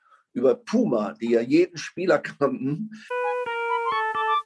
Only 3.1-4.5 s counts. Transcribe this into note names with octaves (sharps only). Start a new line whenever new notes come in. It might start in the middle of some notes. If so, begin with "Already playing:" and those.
Already playing: B4
G#5
A#4 A#5
B5
C6
A4 C#6
A4 D6
D6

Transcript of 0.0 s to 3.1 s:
über Puma, die ja jeden Spieler kannten.